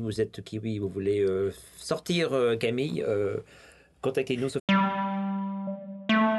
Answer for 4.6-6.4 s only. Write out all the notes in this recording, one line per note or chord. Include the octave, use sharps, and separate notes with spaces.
G3
A3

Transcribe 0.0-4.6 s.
vous êtes kiwi, vous voulez euh, sortir Camille, contactez-nous sur